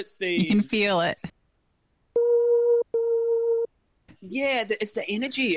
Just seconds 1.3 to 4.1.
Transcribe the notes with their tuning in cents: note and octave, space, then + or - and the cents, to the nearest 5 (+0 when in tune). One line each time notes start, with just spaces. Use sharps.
A#4 +30
A#4 -15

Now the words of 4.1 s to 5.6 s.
Yeah, it's the energy.